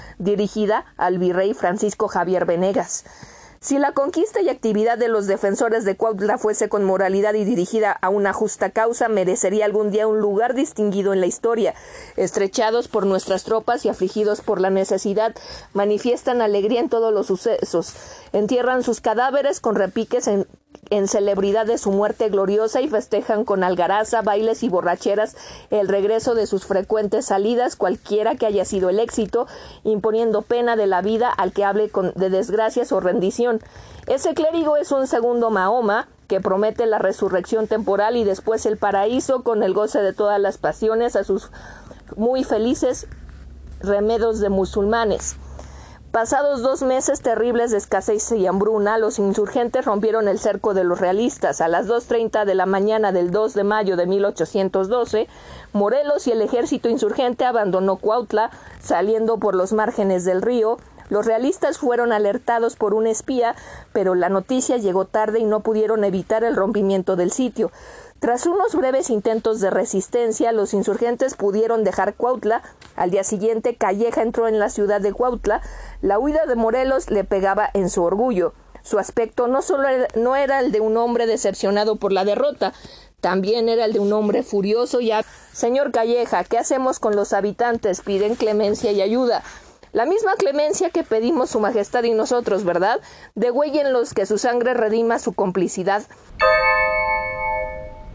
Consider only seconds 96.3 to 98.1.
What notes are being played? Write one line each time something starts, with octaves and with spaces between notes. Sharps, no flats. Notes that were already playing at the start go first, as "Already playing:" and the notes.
C5 D#5 A5 C#7